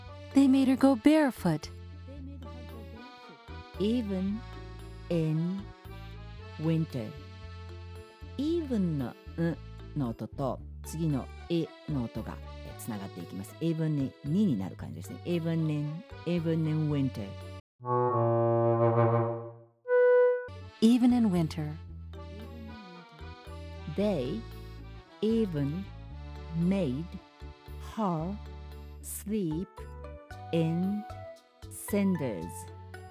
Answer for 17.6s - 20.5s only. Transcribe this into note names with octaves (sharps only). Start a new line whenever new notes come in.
B2
A#2
B4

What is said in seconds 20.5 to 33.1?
even in winter they even made her sleep in cinders